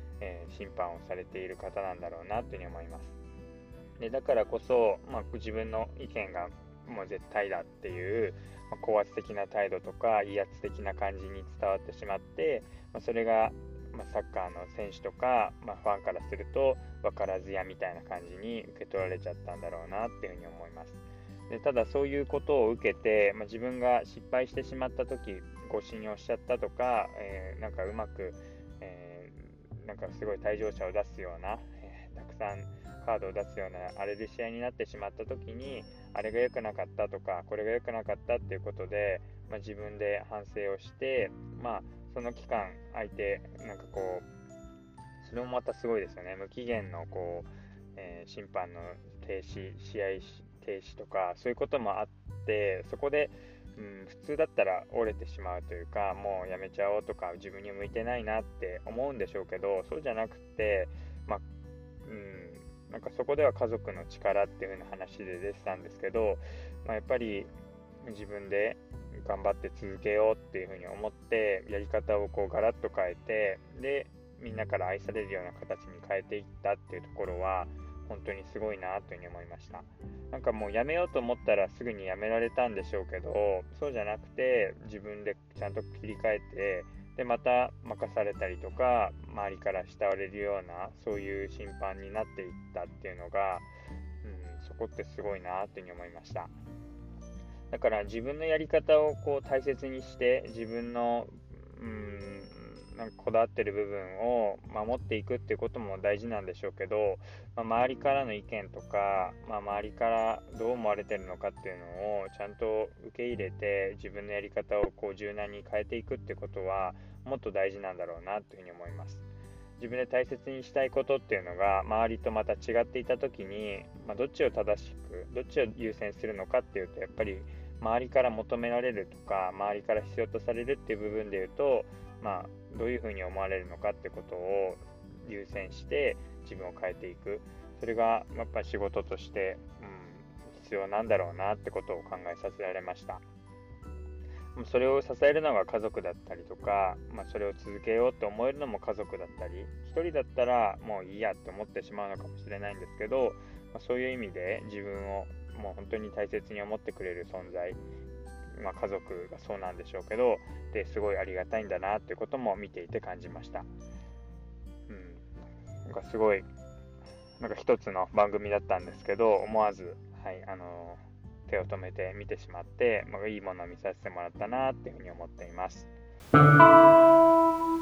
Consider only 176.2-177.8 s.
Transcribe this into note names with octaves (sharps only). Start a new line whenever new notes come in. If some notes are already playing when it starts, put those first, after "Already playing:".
D3
E4